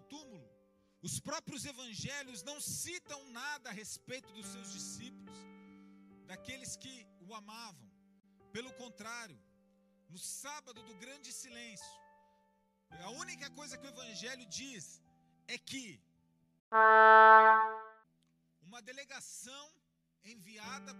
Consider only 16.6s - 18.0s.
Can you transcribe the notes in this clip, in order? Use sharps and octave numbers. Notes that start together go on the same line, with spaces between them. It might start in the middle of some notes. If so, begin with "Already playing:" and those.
A3